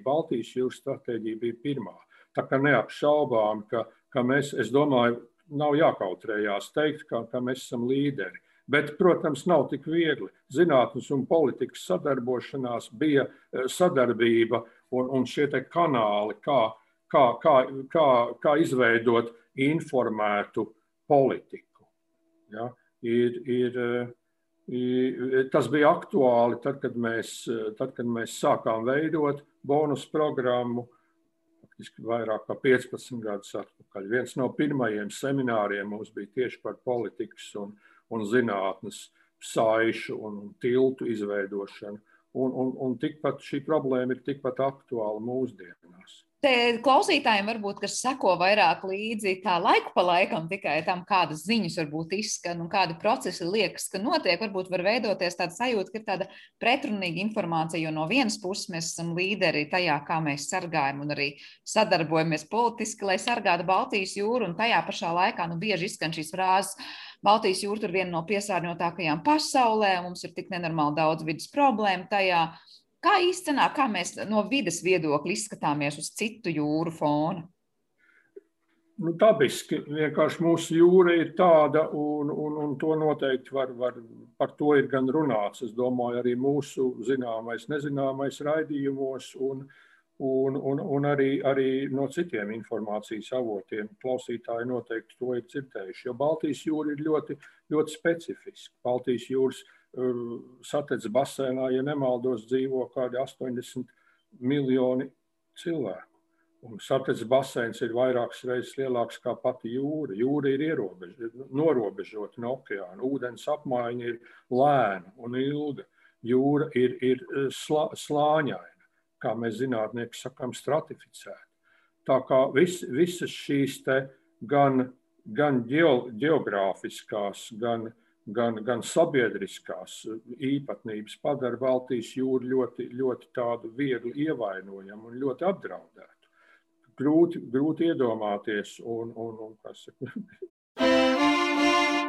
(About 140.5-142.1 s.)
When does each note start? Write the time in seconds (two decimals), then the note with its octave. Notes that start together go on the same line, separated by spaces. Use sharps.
140.79 C4 E4
141.17 D4 F4
141.56 D4 F4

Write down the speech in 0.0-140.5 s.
Baltijas jūras stratēģija bija pirmā. Tā kā neapšaubām, ka, ka mēs, es domāju, nav jākautrējās teikt, ka, ka mēs esam līderi. Bet, protams, nav tik viegli. Zinātnes un politikas sadarbošanās bija eh, sadarbība un, un šie kanāli, kā, kā, kā, kā, kā izveidot informētu politiku. Ja? ir, ir, ir, tas bija aktuāli tad, kad mēs, tad, kad mēs sākām veidot bonus programmu. Faktiski vairāk kā 15 gadus atpakaļ. Viens no pirmajiem semināriem mums bija tieši par politikas un, un zinātnes saišu un, un tiltu izveidošanu. Un, un, un tikpat šī problēma ir tikpat aktuāla mūsdienās. Te klausītājiem, varbūt, kas seko vairāk līdzi tā laiku pa laikam, tikai tam, kādas ziņas varbūt izskan un kādi procesi liekas, ka notiek, varbūt var veidoties tāda sajūta, ka ir tāda pretrunīga informācija, jo no vienas puses mēs esam līderi tajā, kā mēs sargājam un arī sadarbojamies politiski, lai sargātu Baltijas jūru, un tajā pašā laikā nu, bieži izskan šīs frāzes. Baltijas jūra ir viena no piesārņotākajām pasaulē, mums ir tik nenormāli daudz vidas problēmu tajā. Kā īstenībā, kā mēs no vidas viedokļa izskatāmies uz citu jūru fonu? Nu, dabiski vienkārši mūsu jūra ir tāda, un, un, un to noteikti var, var, par to ir gan runāts. Es domāju, arī mūsu zināmais, nezināmais raidījumos, un, un, un, un arī, arī no citiem informācijas avotiem. Klausītāji noteikti to ir dzirdējuši. Jo Baltijas jūra ir ļoti, ļoti specifiska. Baltijas jūras satecas basēnā, ja nemaldos, dzīvo kādi 80 miljoni cilvēku. Un satecas basēns ir vairākas reizes lielāks kā pati jūra. Jūra ir ierobežota, norobežota no okeāna. Ūdens apmaiņa ir lēna un ilga. Jūra ir, ir slā, slāņaina, kā mēs zinātnieki sakām, stratificēta. Tā kā vis, visas šīs gan, gan geogrāfiskās, gan uh, gan, gan sabiedriskās īpatnības padara Baltijas jūru ļoti, ļoti tādu viegli ievainojamu un ļoti apdraudētu. Grūti, grūti iedomāties, un, un, un saka,